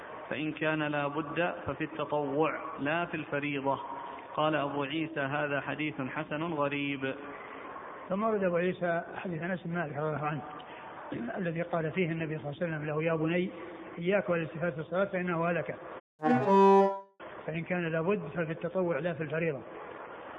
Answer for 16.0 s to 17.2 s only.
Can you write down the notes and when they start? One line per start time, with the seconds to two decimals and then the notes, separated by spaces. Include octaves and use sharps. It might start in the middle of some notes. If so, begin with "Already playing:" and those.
16.22 D#3
16.27 B3
16.33 C3
16.39 G#3
16.45 G3